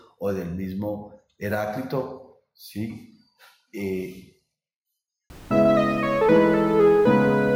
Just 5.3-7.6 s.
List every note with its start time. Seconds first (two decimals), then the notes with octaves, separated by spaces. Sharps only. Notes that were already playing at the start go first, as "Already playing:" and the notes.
5.50 C#3 G#3 B3 E4 E5
5.65 E5
5.77 D#5
6.03 C#5
6.21 A4
6.28 E3 G#3 D#4 B4
6.54 A4
6.80 G#4
7.05 C#3 G#3 B3 D#4 B4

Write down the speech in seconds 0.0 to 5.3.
o del mismo Heráclito, ¿sí? Eh,